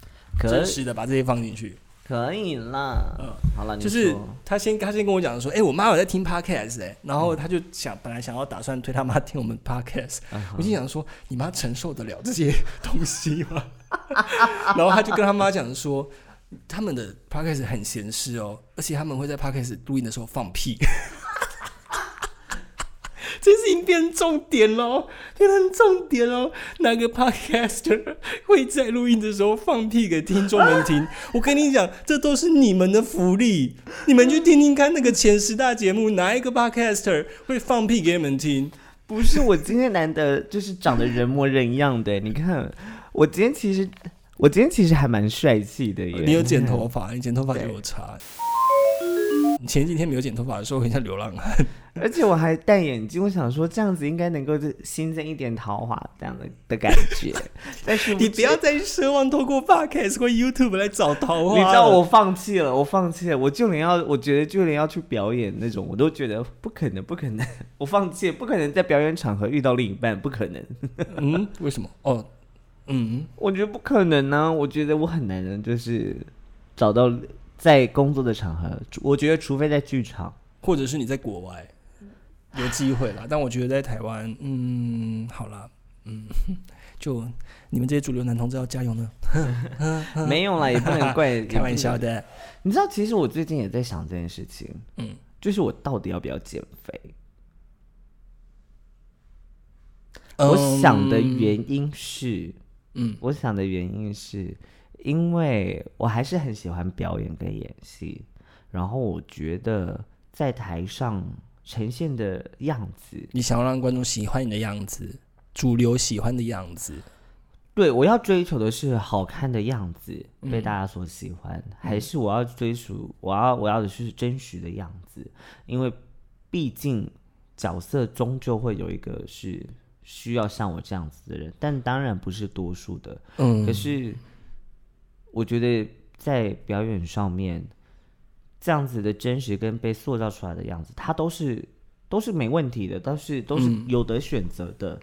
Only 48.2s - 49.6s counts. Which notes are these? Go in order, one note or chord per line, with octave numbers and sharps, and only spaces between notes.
A#5
C6
C#5
E5
F4
G#4
D4
F5